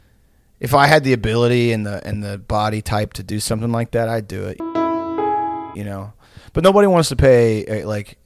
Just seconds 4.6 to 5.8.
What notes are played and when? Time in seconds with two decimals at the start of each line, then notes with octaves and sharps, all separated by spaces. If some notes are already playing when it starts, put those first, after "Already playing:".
Already playing: E4
4.75 E4
5.18 G#4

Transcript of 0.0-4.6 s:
if I had the ability and the and the body type to do something like that, I'd do it.